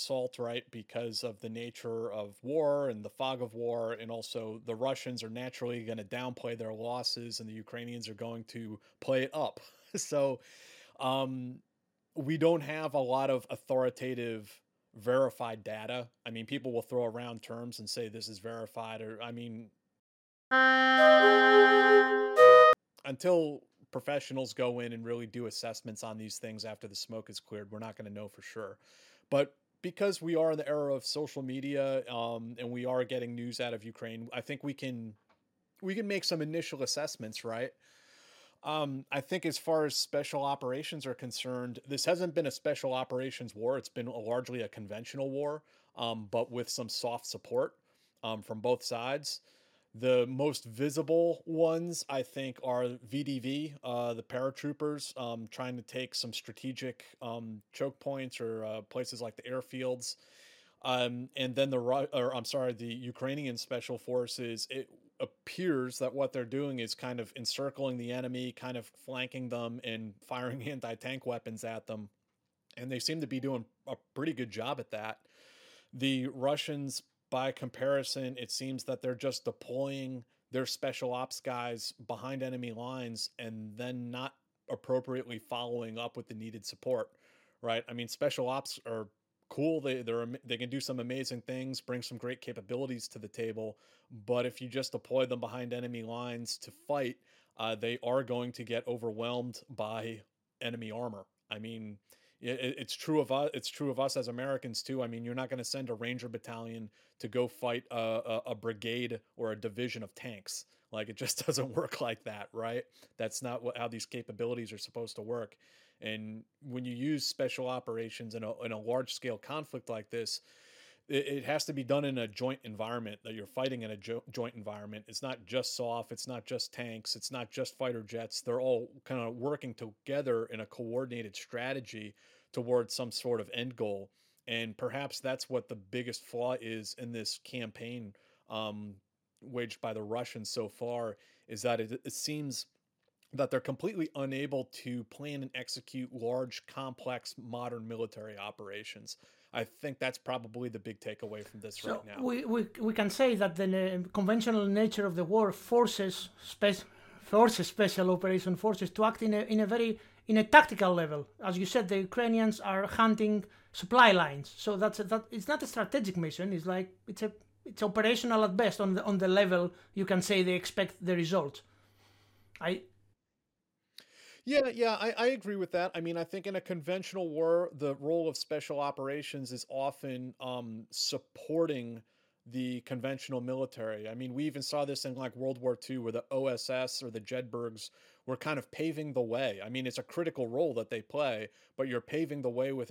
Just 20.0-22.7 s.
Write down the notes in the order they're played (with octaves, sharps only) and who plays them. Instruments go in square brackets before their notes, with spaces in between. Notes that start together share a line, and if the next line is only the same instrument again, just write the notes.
[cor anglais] C4
[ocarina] D#5
G#4
[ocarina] B4 [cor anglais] D#5